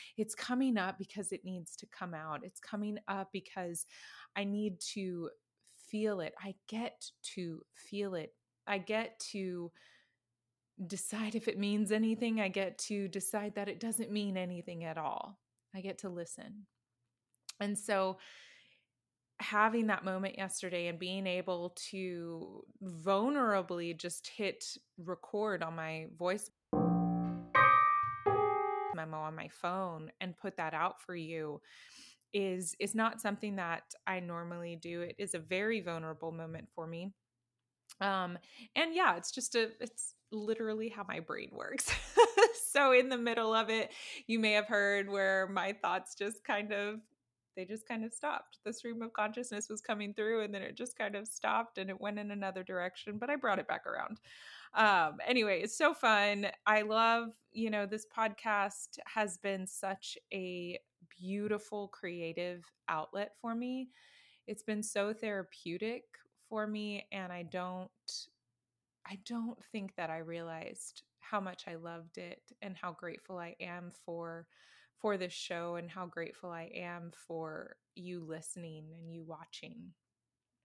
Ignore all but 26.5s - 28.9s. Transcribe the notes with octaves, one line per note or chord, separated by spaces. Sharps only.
A#1
D6 D#6 G6 A#6 B6 C#7
G4 G#4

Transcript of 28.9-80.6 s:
memo on my phone and put that out for you is is not something that I normally do. It is a very vulnerable moment for me. Um and yeah, it's just a it's literally how my brain works. so in the middle of it, you may have heard where my thoughts just kind of they just kind of stopped. The stream of consciousness was coming through and then it just kind of stopped and it went in another direction, but I brought it back around. Um, anyway, it's so fun. I love, you know, this podcast has been such a beautiful creative outlet for me. It's been so therapeutic for me and I don't I don't think that I realized how much I loved it and how grateful I am for for this show and how grateful I am for you listening and you watching.